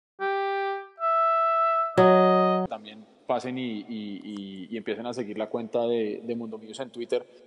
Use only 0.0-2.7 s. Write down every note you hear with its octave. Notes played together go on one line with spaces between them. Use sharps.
G4
E5
F#3 D#5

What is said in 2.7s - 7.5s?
también pasen y, y, y, empiecen a seguir la cuenta de, de Mundomillos en Twitter,